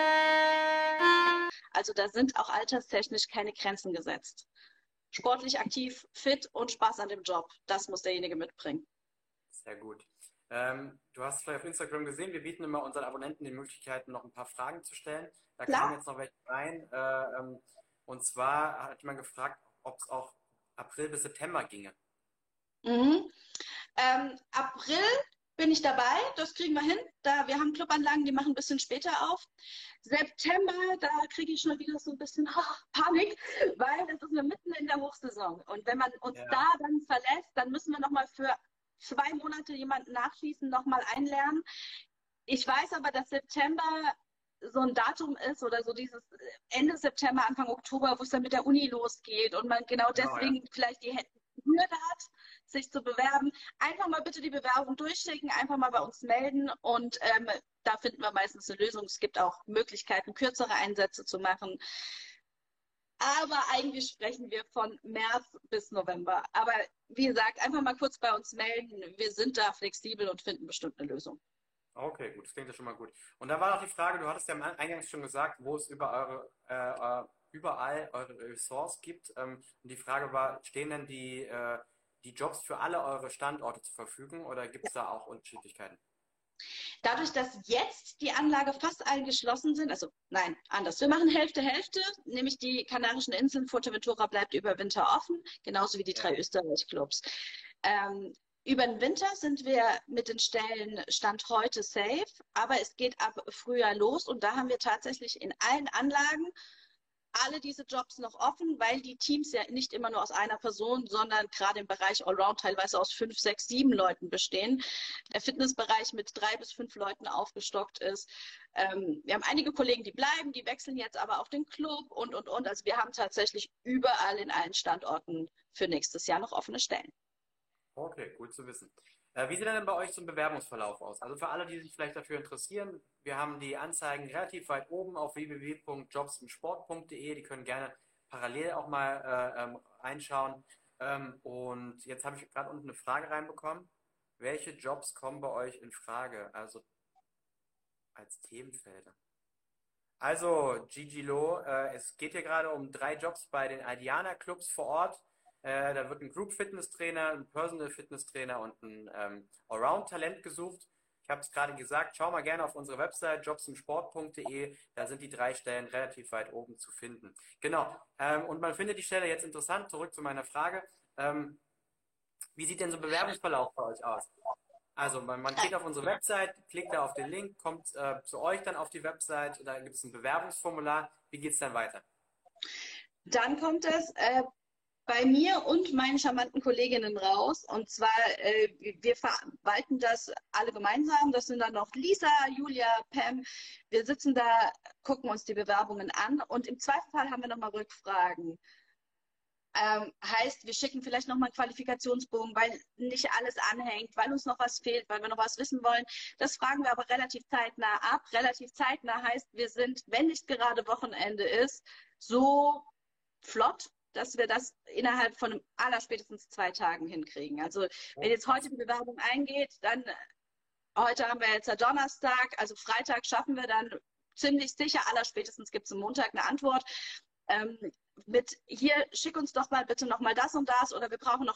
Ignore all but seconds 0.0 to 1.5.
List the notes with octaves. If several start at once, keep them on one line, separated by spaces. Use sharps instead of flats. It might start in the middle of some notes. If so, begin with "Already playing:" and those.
Already playing: D#4
F4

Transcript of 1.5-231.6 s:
Also da sind auch alterstechnisch keine Grenzen gesetzt. Sportlich aktiv, fit und Spaß an dem Job, das muss derjenige mitbringen. Sehr gut. Ähm, du hast vielleicht auf Instagram gesehen, wir bieten immer unseren Abonnenten die Möglichkeit, noch ein paar Fragen zu stellen. Da Klar. kamen jetzt noch welche rein. Äh, ähm, und zwar hat jemand gefragt, ob es auch April bis September ginge. Mhm. Ähm, April bin ich dabei, das kriegen wir hin. Da, wir haben Clubanlagen, die machen ein bisschen später auf. September, da kriege ich schon wieder so ein bisschen oh, Panik, weil das ist nur mitten in der Hochsaison. Und wenn man uns ja. da dann verlässt, dann müssen wir nochmal für zwei Monate jemanden nachschließen, nochmal einlernen. Ich weiß aber, dass September so ein Datum ist oder so dieses Ende September, Anfang Oktober, wo es dann mit der Uni losgeht und man genau, genau deswegen ja. vielleicht die Hürde hat, sich zu bewerben. Einfach mal bitte die Bewerbung durchschicken, einfach mal bei uns melden und ähm, da finden wir meistens eine Lösung. Es gibt auch Möglichkeiten, kürzere Einsätze zu machen. Aber eigentlich sprechen wir von März bis November. Aber wie gesagt, einfach mal kurz bei uns melden. Wir sind da flexibel und finden bestimmt eine Lösung. Okay, gut, das klingt ja schon mal gut. Und da war noch die Frage, du hattest ja eingangs schon gesagt, wo es über eure, äh, überall eure Ressorts gibt. Ähm, und die Frage war, stehen denn die, äh, die Jobs für alle eure Standorte zur Verfügung oder gibt es da auch Unterschiedlichkeiten? Dadurch, dass jetzt die Anlage fast alle geschlossen sind, also nein, anders. Wir machen Hälfte, Hälfte, nämlich die Kanarischen Inseln, Fuerteventura bleibt über Winter offen, genauso wie die drei Österreich-Clubs. Ähm, über den Winter sind wir mit den Stellen Stand heute safe, aber es geht ab Frühjahr los und da haben wir tatsächlich in allen Anlagen alle diese Jobs noch offen, weil die Teams ja nicht immer nur aus einer Person, sondern gerade im Bereich Allround teilweise aus fünf, sechs, sieben Leuten bestehen. Der Fitnessbereich mit drei bis fünf Leuten aufgestockt ist. Ähm, wir haben einige Kollegen, die bleiben, die wechseln jetzt aber auf den Club und, und, und. Also wir haben tatsächlich überall in allen Standorten für nächstes Jahr noch offene Stellen. Okay, gut zu wissen. Äh, wie sieht denn bei euch ein Bewerbungsverlauf aus? Also für alle, die sich vielleicht dafür interessieren, wir haben die Anzeigen relativ weit oben auf www.jobsimsport.de. Die können gerne parallel auch mal äh, ähm, einschauen. Ähm, und jetzt habe ich gerade unten eine Frage reinbekommen. Welche Jobs kommen bei euch in Frage? Also als Themenfelder. Also, Gigi Lo, äh, es geht hier gerade um drei Jobs bei den Aldiana Clubs vor Ort. Äh, da wird ein Group Fitness Trainer, ein Personal Fitness Trainer und ein ähm, Allround Talent gesucht. Ich habe es gerade gesagt, schau mal gerne auf unsere Website jobsimsport.de. Da sind die drei Stellen relativ weit oben zu finden. Genau. Ähm, und man findet die Stelle jetzt interessant. Zurück zu meiner Frage. Ähm, wie sieht denn so ein Bewerbungsverlauf bei euch aus? Also man, man geht auf unsere Website, klickt da auf den Link, kommt äh, zu euch dann auf die Website, da gibt es ein Bewerbungsformular. Wie geht es dann weiter? Dann kommt es äh, bei mir und meinen charmanten Kolleginnen raus. Und zwar, äh, wir verwalten das alle gemeinsam. Das sind dann noch Lisa, Julia, Pam. Wir sitzen da, gucken uns die Bewerbungen an und im Zweifelsfall haben wir nochmal Rückfragen. Ähm, heißt, wir schicken vielleicht nochmal einen Qualifikationsbogen, weil nicht alles anhängt, weil uns noch was fehlt, weil wir noch was wissen wollen. Das fragen wir aber relativ zeitnah ab. Relativ zeitnah heißt, wir sind, wenn nicht gerade Wochenende ist, so flott, dass wir das innerhalb von allerspätestens zwei Tagen hinkriegen. Also wenn jetzt heute die Bewerbung eingeht, dann heute haben wir jetzt ja Donnerstag, also Freitag schaffen wir dann ziemlich sicher, allerspätestens gibt es am Montag eine Antwort. Ähm, mit hier, schick uns doch mal bitte nochmal das und das oder wir brauchen noch